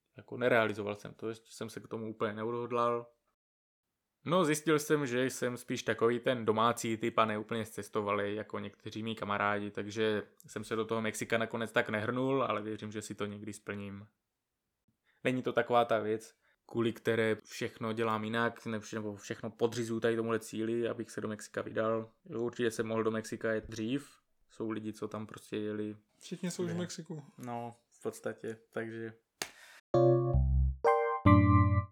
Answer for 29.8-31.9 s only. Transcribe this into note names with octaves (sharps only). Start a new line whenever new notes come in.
C3 F4 C#5 D5
C2
A#4 D5 G5 C6
F#2 A2 D4 C6 D6 B6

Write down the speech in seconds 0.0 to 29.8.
jako nerealizoval jsem to, ještě jsem se k tomu úplně neodhodlal. No, zjistil jsem, že jsem spíš takový ten domácí typ a neúplně zcestovali jako někteří mý kamarádi, takže jsem se do toho Mexika nakonec tak nehrnul, ale věřím, že si to někdy splním. Není to taková ta věc, kvůli které všechno dělám jinak, nebo všechno podřizuju tady tomuhle cíli, abych se do Mexika vydal. Jo, určitě jsem mohl do Mexika jet dřív, jsou lidi, co tam prostě jeli, Všichni jsou už v. Mexiku. no v podstatě, takže